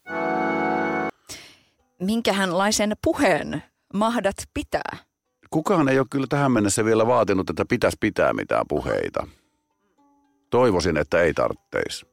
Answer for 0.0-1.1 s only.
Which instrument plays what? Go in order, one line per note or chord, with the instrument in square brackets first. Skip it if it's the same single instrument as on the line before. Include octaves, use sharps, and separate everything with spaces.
[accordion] F#2 E3 A3 F#5